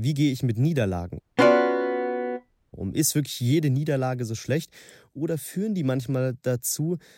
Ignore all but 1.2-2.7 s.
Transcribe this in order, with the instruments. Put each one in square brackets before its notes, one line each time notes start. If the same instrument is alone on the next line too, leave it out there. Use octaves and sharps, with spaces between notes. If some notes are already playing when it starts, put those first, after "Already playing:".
[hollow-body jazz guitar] B3 C#4 F4 F#4 D5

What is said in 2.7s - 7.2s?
um? Ist wirklich jede Niederlage so schlecht oder führen die manchmal dazu,